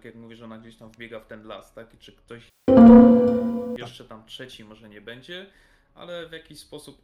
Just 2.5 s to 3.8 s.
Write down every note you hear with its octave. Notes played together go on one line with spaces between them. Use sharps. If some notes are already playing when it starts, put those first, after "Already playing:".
C4
A#3
B4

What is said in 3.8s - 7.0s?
jeszcze tam trzeci może nie będzie, ale w jakiś sposób